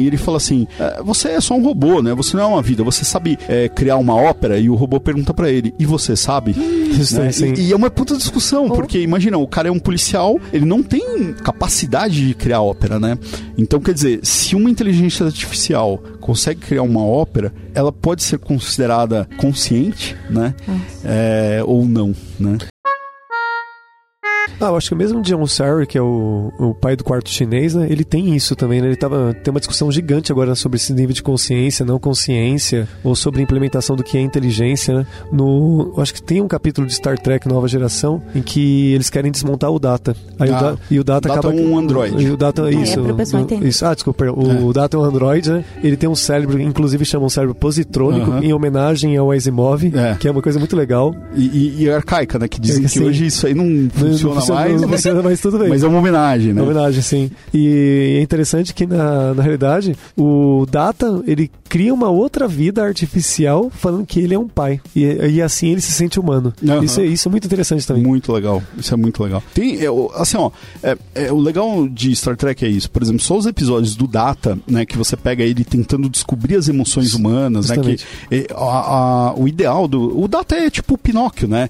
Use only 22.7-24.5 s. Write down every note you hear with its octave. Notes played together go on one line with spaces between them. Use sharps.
C#5
A#4
G#4